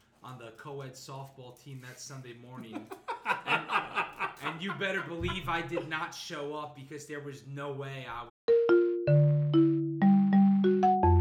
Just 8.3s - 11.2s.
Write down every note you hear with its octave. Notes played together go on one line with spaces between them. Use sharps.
A#4
F4
D3
E4
G3
G3
F#4
F#5
F2